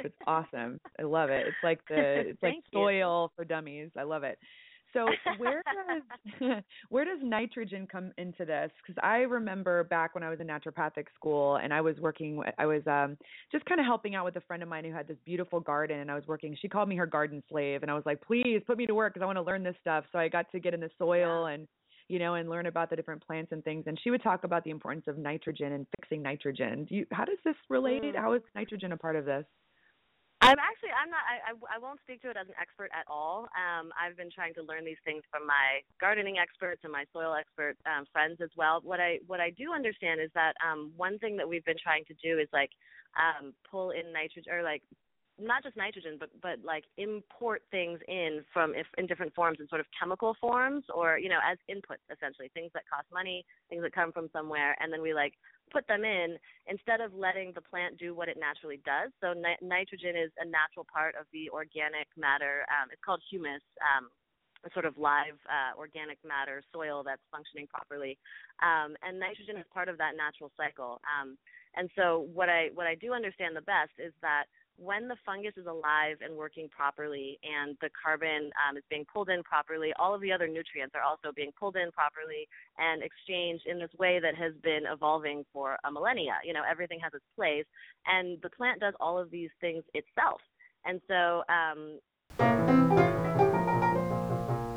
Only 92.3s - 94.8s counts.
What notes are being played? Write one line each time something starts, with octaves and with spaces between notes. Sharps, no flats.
A2 A#3
E3
C4
E3
G4
A2 F4
E3
E4
A2 G4
F3 A#4
A#4
A#2
A#4
F3 C5
A#2
A#2
A#2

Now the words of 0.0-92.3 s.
It's awesome. I love it. It's like the it's like soil for dummies. I love it. So where does where does nitrogen come into this? Because I remember back when I was in naturopathic school and I was working, I was um just kind of helping out with a friend of mine who had this beautiful garden, and I was working. She called me her garden slave, and I was like, please put me to work because I want to learn this stuff. So I got to get in the soil and you know, and learn about the different plants and things. And she would talk about the importance of nitrogen and fixing nitrogen. Do you, how does this relate? Mm. How is nitrogen a part of this? I'm actually I'm not I, I I won't speak to it as an expert at all. Um I've been trying to learn these things from my gardening experts and my soil expert um friends as well. What I what I do understand is that um one thing that we've been trying to do is like um pull in nitrogen or like not just nitrogen, but but like import things in from if in different forms in sort of chemical forms or you know as inputs essentially things that cost money, things that come from somewhere, and then we like put them in instead of letting the plant do what it naturally does. So ni- nitrogen is a natural part of the organic matter. Um, it's called humus. Um, a sort of live uh, organic matter soil that's functioning properly, um, and nitrogen is part of that natural cycle. Um, and so, what I what I do understand the best is that when the fungus is alive and working properly and the carbon um, is being pulled in properly, all of the other nutrients are also being pulled in properly and exchanged in this way that has been evolving for a millennia. You know, everything has its place, and the plant does all of these things itself. And so, um,